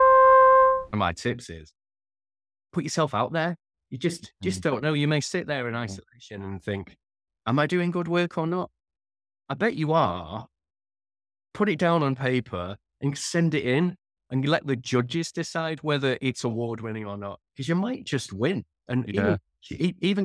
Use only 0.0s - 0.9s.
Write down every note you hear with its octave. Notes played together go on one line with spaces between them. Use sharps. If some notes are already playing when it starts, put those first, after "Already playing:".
Already playing: C5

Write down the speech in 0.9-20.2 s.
of my tips is put yourself out there. You just just mm. don't know. You may sit there in isolation and think, Am I doing good work or not? I bet you are. Put it down on paper and send it in and let the judges decide whether it's award winning or not. Because you might just win. And yeah. even, even